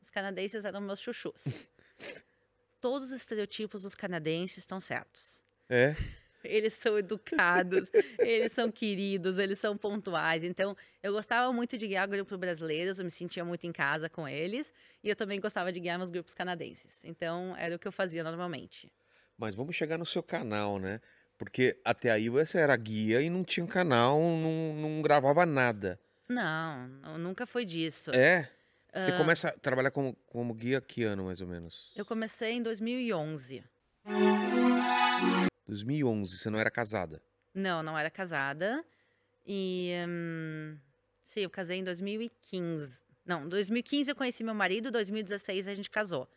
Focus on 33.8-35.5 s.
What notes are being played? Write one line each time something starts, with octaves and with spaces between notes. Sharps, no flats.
G#3 F#4 A5
B3 F4
F#5 G#5 A5 B5 D#6 F#6
F#3 A#3 C#4 F4